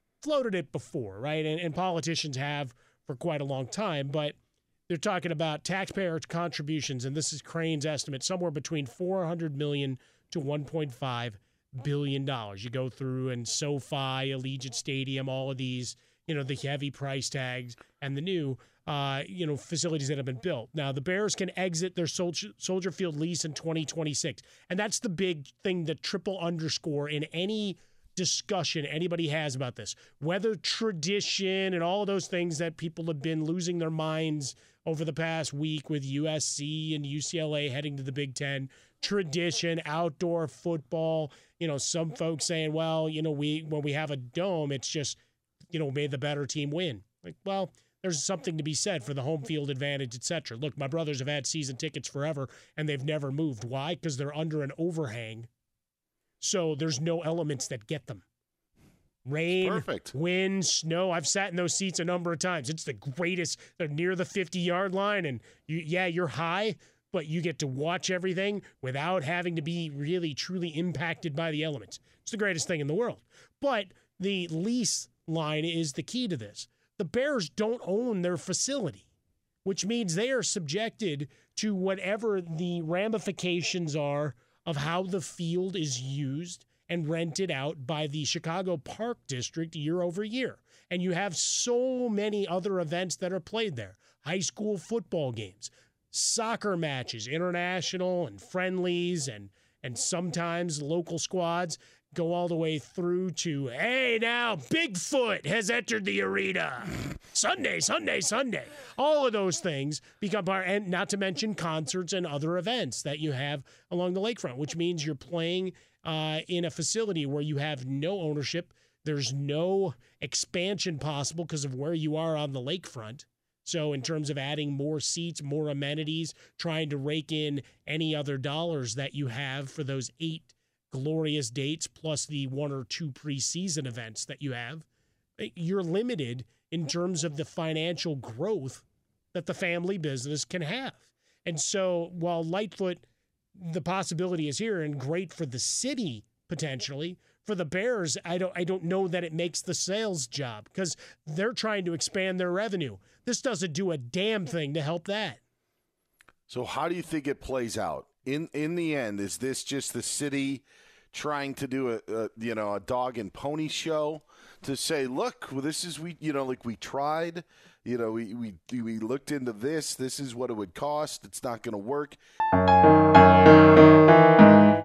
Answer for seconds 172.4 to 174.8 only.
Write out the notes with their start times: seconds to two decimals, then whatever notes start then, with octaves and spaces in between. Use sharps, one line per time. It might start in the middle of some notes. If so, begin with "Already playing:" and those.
Already playing: A5
172.52 F#2
172.68 G#5
172.84 D#3
173.15 F#2 G#5
173.46 D#3
173.77 D#3
174.08 E3
174.39 G#2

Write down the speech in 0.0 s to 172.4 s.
floated it before, right? And, and politicians have for quite a long time, but they're talking about taxpayer contributions, and this is Crain's estimate, somewhere between 400 million to 1.5 billion dollars. You go through and SoFi, Allegiant Stadium, all of these, you know, the heavy price tags and the new, uh, you know, facilities that have been built. Now the Bears can exit their Soldier, Soldier Field lease in 2026, and that's the big thing, the triple underscore in any discussion anybody has about this. Whether tradition and all those things that people have been losing their minds over the past week with USC and UCLA heading to the Big Ten, tradition, outdoor football. You know, some folks saying, well, you know, we when we have a dome, it's just, you know, made the better team win. Like, well, there's something to be said for the home field advantage, etc. Look, my brothers have had season tickets forever and they've never moved. Why? Because they're under an overhang so there's no elements that get them. Rain, Perfect. wind, snow. I've sat in those seats a number of times. It's the greatest. They're near the 50 yard line, and you, yeah, you're high, but you get to watch everything without having to be really truly impacted by the elements. It's the greatest thing in the world. But the lease line is the key to this. The Bears don't own their facility, which means they are subjected to whatever the ramifications are of how the field is used and rented out by the Chicago Park District year over year. And you have so many other events that are played there high school football games, soccer matches, international and friendlies, and, and sometimes local squads go all the way through to, hey, now Bigfoot has entered the arena. Sunday, Sunday, Sunday. All of those things become part, and not to mention concerts and other events that you have along the lakefront, which means you're playing uh, in a facility where you have no ownership. There's no expansion possible because of where you are on the lakefront. So, in terms of adding more seats, more amenities, trying to rake in any other dollars that you have for those eight glorious dates plus the one or two preseason events that you have, eh, you're limited in terms of the financial growth that the family business can have. And so while Lightfoot, the possibility is here and great for the city potentially, for the Bears, I don't I don't know that it makes the sales job because they're trying to expand their revenue. This doesn't do a damn thing to help that. So how do you think it plays out? In in the end, is this just the city trying to do a, a, you know a dog and pony show to say look well, this is we you know like we tried you know we we we looked into this. This is what it would cost. It's not going to work.